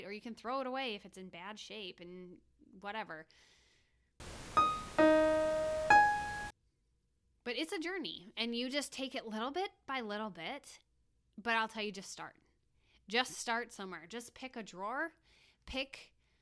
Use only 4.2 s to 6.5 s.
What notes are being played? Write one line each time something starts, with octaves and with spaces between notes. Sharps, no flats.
D#6
D#4
G#5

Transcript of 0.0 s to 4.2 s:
Or you can throw it away if it's in bad shape and whatever.